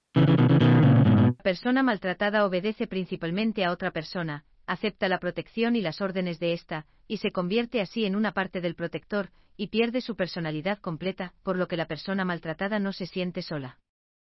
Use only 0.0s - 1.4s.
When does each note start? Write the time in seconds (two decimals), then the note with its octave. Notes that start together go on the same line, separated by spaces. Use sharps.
0.16 C#3 E3
0.28 C#3 E3
0.38 B2 D#3
0.49 C#3 E3
0.60 B2 D#3
0.83 A#2 C#3
0.96 C#3
1.05 G#2 B2
1.18 B2